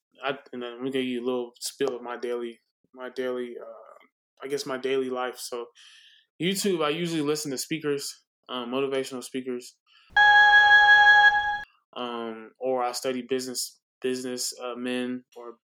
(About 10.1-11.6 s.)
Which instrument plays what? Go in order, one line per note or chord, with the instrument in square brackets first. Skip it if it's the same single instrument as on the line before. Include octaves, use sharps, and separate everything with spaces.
[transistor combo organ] G#5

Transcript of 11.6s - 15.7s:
um, or I study business, business uh, men or